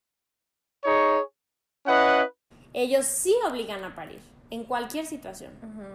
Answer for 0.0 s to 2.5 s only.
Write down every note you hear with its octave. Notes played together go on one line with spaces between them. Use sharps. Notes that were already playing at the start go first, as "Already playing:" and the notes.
D#4 G#4 C#5
C#4 E4 B4 D#5 F#5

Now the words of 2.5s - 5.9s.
ellos sí obligan a parir, en cualquier situación